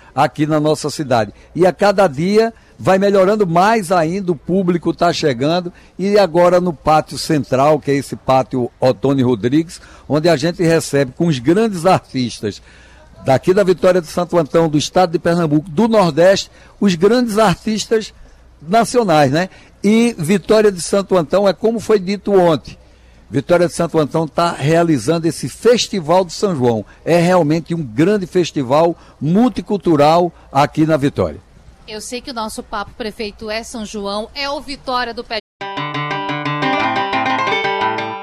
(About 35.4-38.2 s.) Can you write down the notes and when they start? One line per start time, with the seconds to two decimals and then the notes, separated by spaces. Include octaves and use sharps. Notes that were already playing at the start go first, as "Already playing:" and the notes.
35.61 G3
35.77 D3
35.94 D3
36.11 G3
36.29 D3
36.45 D3
36.62 G3 C4
36.73 D4
36.80 A2 C4
36.96 G3
37.13 A2 C4
37.26 C4
37.30 A2
37.38 C5
37.47 G3 A4
37.64 G3
37.81 A2
37.98 G3